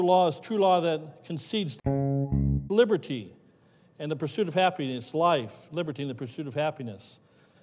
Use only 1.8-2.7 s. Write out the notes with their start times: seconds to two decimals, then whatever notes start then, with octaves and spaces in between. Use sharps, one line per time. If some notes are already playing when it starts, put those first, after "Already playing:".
1.86 C#3
2.32 C#2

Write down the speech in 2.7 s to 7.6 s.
liberty and the pursuit of happiness, life, liberty, and the pursuit of happiness.